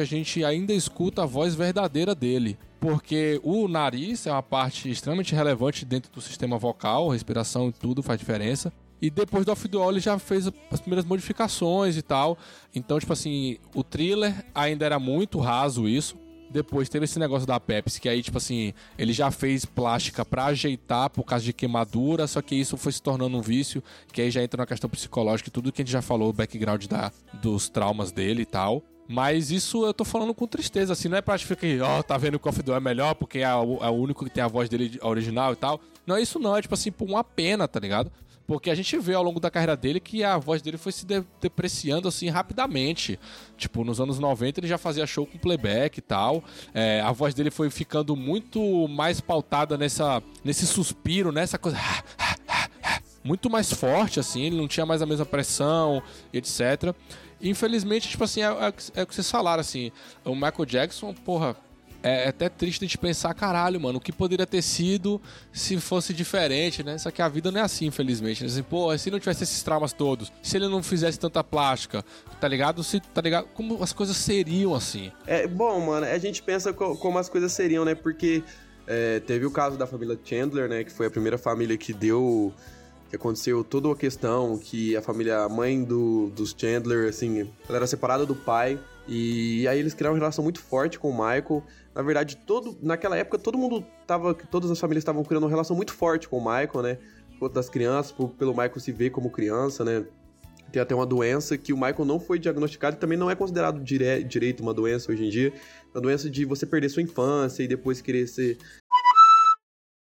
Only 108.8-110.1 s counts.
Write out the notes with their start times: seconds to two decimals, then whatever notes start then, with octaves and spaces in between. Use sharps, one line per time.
108.92 B5
109.03 B5
109.13 E6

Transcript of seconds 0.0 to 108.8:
gente ainda escuta a voz verdadeira dele. Porque o nariz é uma parte extremamente relevante dentro do sistema vocal, respiração e tudo faz diferença. E depois do Off The Wall ele já fez as primeiras modificações e tal. Então, tipo assim, o thriller ainda era muito raso isso. Depois teve esse negócio da Pepsi, que aí, tipo assim, ele já fez plástica pra ajeitar por causa de queimadura, só que isso foi se tornando um vício, que aí já entra na questão psicológica e tudo que a gente já falou, o background da, dos traumas dele e tal. Mas isso eu tô falando com tristeza, assim, não é pra ficar que, ó, tá vendo que o Off é melhor porque é o, é o único que tem a voz dele original e tal. Não é isso não, é tipo assim, por uma pena, tá ligado? Porque a gente vê ao longo da carreira dele que a voz dele foi se de- depreciando assim rapidamente. Tipo, nos anos 90 ele já fazia show com playback e tal. É, a voz dele foi ficando muito mais pautada nessa, nesse suspiro, nessa coisa. Muito mais forte, assim, ele não tinha mais a mesma pressão, etc. Infelizmente, tipo assim, é, é, é o que vocês falaram, assim. O Michael Jackson, porra, é até triste de pensar, caralho, mano, o que poderia ter sido se fosse diferente, né? Só que a vida não é assim, infelizmente. Assim, pô, se não tivesse esses traumas todos, se ele não fizesse tanta plástica, tá ligado? Se, tá ligado? Como as coisas seriam assim. É, bom, mano, a gente pensa co- como as coisas seriam, né? Porque é, teve o caso da família Chandler, né? Que foi a primeira família que deu. Aconteceu toda a questão que a família, a mãe do, dos Chandler, assim, ela era separada do pai. E aí eles criaram uma relação muito forte com o Michael. Na verdade, todo, naquela época, todo mundo tava. Todas as famílias estavam criando uma relação muito forte com o Michael, né? Das crianças, por- pelo Michael se ver como criança, né? Tem até uma doença que o Michael não foi diagnosticado e também não é considerado dire direito uma doença hoje em dia. Uma doença de você perder sua infância e depois querer ser